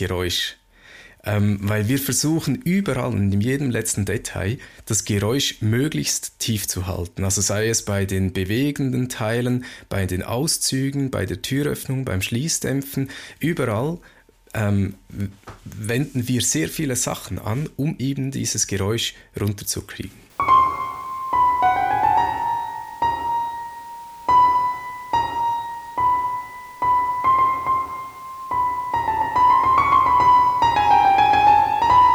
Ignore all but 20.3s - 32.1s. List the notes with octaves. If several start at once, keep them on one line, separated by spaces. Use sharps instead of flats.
C#6
C6
B5
F#5
G5
G#5
A5
A#5
A#5
B5
A#5
B5
B5
C6
C6
C6
B5
A#5
A5
A#5
B5
C6
C6
C#6
C6
B5
B5
A#5
G#5
G5
G5
G#5
G#5
A5
A#5
B5